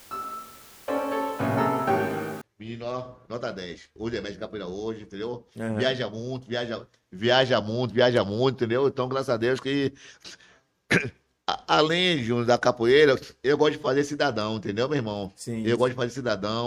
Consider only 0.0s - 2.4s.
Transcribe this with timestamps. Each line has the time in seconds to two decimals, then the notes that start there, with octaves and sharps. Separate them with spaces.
0.11 E6
0.88 C#4 A4 C5 D5
1.11 A4 C#5
1.39 A#1 C3 C#4 B4
1.57 C3 G#4 A4 A#5 E6
1.87 A1 G#2 D#3 G4 C#5 G5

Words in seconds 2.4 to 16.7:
menino ó, nota 10. Hoje é mestre capoeira hoje, entendeu? Aham. Viaja muito, viaja, viaja muito, viaja muito, entendeu? Então, graças a Deus que. Além Júnior, da capoeira, eu gosto de fazer cidadão, entendeu, meu irmão? Sim. Eu gosto de fazer cidadão.